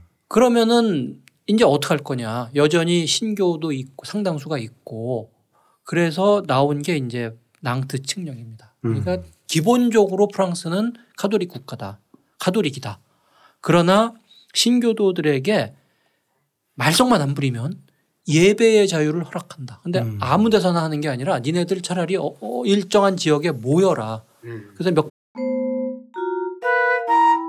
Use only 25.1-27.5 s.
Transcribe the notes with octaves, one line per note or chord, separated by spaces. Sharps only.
A3 B3 C5
F4 F#4 A#5
A#4 B4 F5
E4 G5 A#5 B5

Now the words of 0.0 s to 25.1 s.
그러면은 이제 어떻게 할 거냐. 여전히 신교도 있고 상당수가 있고 그래서 나온 게 이제 낭트 칙령입니다. 그러니까 음. 기본적으로 프랑스는 카톨릭 국가다. 카톨릭이다. 그러나 신교도들에게 말썽만 안 부리면 예배의 자유를 허락한다. 근데 음. 아무 데서나 하는 게 아니라 니네들 차라리 어, 어, 일정한 지역에 모여라. 음. 그래서 몇